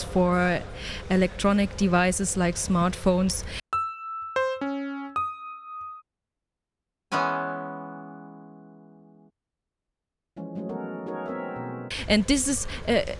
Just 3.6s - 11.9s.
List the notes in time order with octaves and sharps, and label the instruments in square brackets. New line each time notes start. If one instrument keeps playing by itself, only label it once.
[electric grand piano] E6
C5
C#4
D#6
[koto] E3 G#3 B3 C#4 G#5
[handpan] E3 F3 G#3 C#4
F#3 G#3 A3 C#4 G#4
G#3 B3 F#4 A4 A#4
D#4 F#4 G#4 A#4 C#5
B3 C4 A#4 C#5 E5
B2